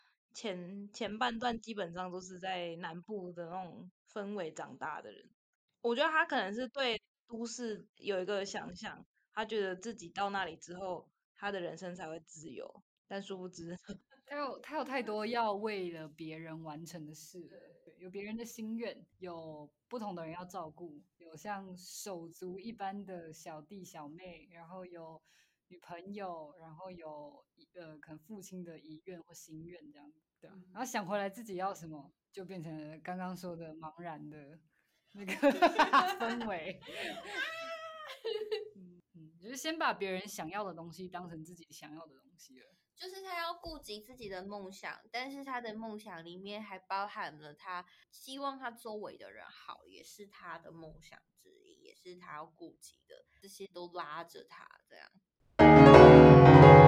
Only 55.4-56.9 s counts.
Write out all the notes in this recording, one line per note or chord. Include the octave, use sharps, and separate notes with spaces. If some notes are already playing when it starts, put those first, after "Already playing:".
D#2 D#4 G#4
C#3 D#5
C#5
D#2 F#4 B4
C#3
F#1
F#2 D#3
B4
G#4 C#5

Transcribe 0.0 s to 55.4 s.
前前半段基本上都是在南部的那种氛围长大的人。我觉得他可能是对都市有一个想象，他觉得自己到那里之后，他的人生才会自由，但殊不知。他有他有太多要为了别人完成的事，有别人的心愿，有不同的人要照顾，有像手足一般的小弟小妹，然后有女朋友，然后有呃可能父亲的遗愿或心愿这样，对啊，然后想回来自己要什么，就变成了刚刚说的茫然的那个氛围，嗯嗯，就是先把别人想要的东西当成自己想要的东西了。就是他要顾及自己的梦想，但是他的梦想里面还包含了他希望他周围的人好，也是他的梦想之一，也是他要顾及的。这些都拉着他这样。